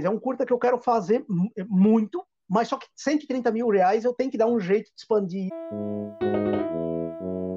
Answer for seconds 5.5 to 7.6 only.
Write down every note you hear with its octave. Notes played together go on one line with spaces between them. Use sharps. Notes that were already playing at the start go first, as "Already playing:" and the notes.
Already playing: E4
G#2
G#2 F#4
D#4
F#4
D#4
E4
E2
F#2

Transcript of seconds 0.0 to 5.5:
É um curta que eu quero fazer muito, mas só que 130 mil reais eu tenho que dar um jeito de expandir